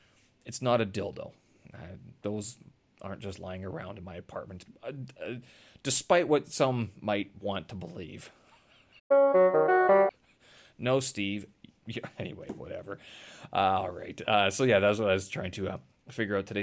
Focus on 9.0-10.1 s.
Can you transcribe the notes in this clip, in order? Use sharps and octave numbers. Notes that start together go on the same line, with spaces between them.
C#4
F#3
D#3
F#4
G3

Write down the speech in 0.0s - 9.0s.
It's not a dildo. Uh, those aren't just lying around in my apartment, uh, uh, despite what some might want to believe.